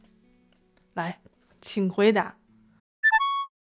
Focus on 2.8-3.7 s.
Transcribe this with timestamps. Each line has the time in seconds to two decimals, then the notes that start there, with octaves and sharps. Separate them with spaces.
3.04 A6
3.12 A5
3.20 C#6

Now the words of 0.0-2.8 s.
来，请回答。